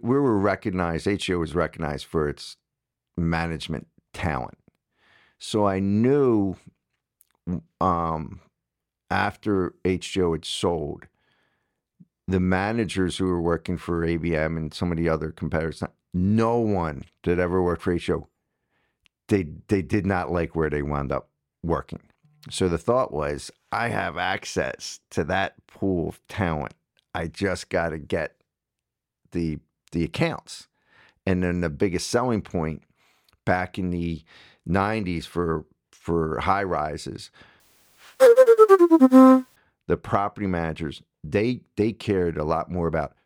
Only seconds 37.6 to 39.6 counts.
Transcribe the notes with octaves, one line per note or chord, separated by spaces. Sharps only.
C5
A#4
C5
A#4
A4
G4
F4
E4
C4
C4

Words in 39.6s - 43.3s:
the property managers, they they cared a lot more about